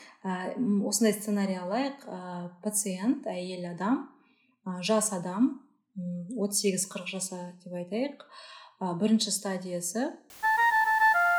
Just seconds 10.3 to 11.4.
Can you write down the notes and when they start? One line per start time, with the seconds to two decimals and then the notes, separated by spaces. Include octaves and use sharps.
10.44 A5
10.58 A#5
10.72 A5
10.86 A5
11.00 A5
11.14 F5